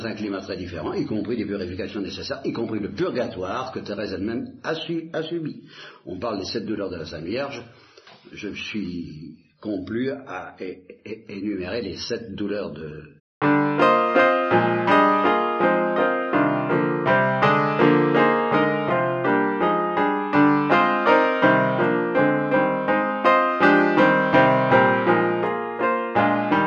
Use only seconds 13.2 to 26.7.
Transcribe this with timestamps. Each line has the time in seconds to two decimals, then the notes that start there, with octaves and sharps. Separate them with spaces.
13.42 D3 G3 D4
13.78 A#3 F4 C5 D#5
14.15 C4 F4 C5 D#5
14.51 A#2 F3 G#3
14.87 G3 D4 G#4 D#5
15.24 A#3 F4 G#4 D#5
15.60 F3 G#3 C4 D#4
15.96 C4 F4 A#4 D#5
16.33 C3 D#3 G3 D4 F4
16.69 D3 F3 A#3
17.06 C3 G3 C4
17.42 D3 G#3 D4 G#4 D#5
17.79 D3 F3 A#3
18.14 A#3 D#4 G#4 C5
18.51 D3 G#3 D#4 A#4 D#5
18.87 C3 F3 C4 F4
19.24 G3 A#3 D4 G4
19.60 F3 G#3 D#4 G#4 D#5
19.97 G3 D4 G#4
20.33 D3 G3 D4
20.70 G#3 C4 F4 C5 D#5
21.06 C4 D#4 A#4 D5
21.42 C3 D#3 G3 C4
21.79 F3 A#3 D4
22.15 D3 G#3 C4
22.51 D#3 G3 C4
22.88 G#3 C4 D#4
23.24 C4 F4 C5 D#5
23.60 F3 G#3 D4 G4
23.97 D#3 G3 C4
24.33 C3 D#3 G3 C4
24.70 A#2 G3 C4 G4 A#4
25.06 A#2 F3 G#3 D#4 A#4
25.42 A#3 F4 G#4
25.79 A#3 F4 C5
26.15 A#2 G#3 D4 F4
26.51 D#3 G3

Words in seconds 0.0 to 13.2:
un climat très différent, y compris des purifications nécessaires, y compris le purgatoire que Thérèse elle-même a, subi. On parle des sept douleurs de la Sainte Vierge, je suis complu à énumérer les sept douleurs de,